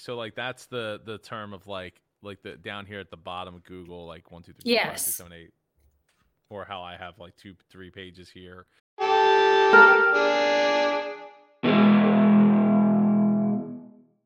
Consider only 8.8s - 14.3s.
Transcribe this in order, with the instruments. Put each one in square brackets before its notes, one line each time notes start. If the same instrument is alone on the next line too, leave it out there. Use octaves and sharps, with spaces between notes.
[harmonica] G4 A4
[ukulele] A#4
[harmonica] D4 G#4
[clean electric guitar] B2 E3 G#3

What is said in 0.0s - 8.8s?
So like that's the the term of like like the down here at the bottom of Google like one two three four, five, Yes. six, seven, eight, or how I have like two three pages here.